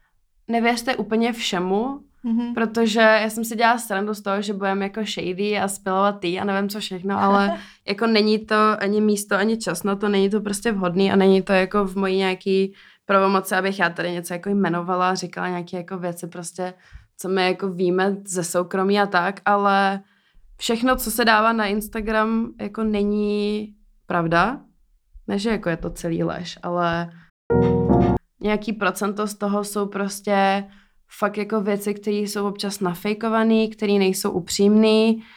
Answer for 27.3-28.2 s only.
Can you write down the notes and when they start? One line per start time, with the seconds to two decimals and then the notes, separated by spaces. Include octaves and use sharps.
27.50 E2 B2 F#3 A#4
27.89 C2 A#2 F#3